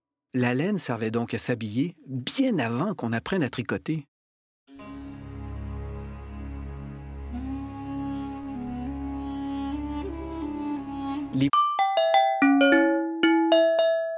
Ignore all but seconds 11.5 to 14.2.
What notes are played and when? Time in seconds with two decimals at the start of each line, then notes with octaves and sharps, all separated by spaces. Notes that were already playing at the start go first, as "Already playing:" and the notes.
11.53 D6
11.79 G5
11.97 E5
12.14 G5
12.42 C#4
12.61 C#5
12.72 E4
13.23 E4
13.52 E5
13.79 E5